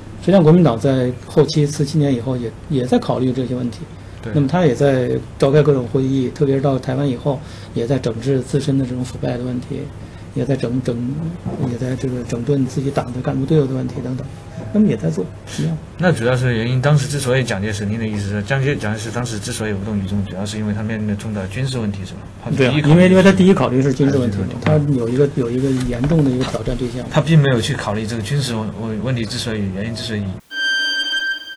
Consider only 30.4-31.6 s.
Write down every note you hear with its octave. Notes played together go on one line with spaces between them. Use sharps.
G6